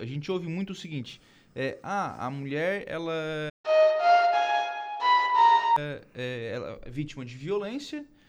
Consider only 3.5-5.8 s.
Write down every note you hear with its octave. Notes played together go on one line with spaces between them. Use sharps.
D#5
F5
G#5
B5
A#5